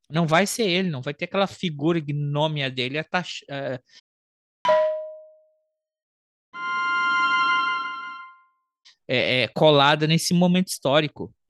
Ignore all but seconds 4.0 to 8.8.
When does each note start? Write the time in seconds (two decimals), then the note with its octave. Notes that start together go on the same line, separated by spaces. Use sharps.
4.65 D#5 B5
6.60 C6 F6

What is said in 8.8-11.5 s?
é, colada nesse momento histórico.